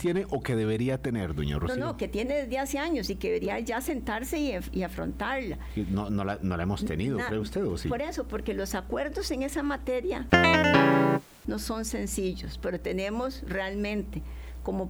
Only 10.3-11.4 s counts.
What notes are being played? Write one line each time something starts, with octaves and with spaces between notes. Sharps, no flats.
F2 F4
E4
D#4
D4
C#3 E3 G3 C#4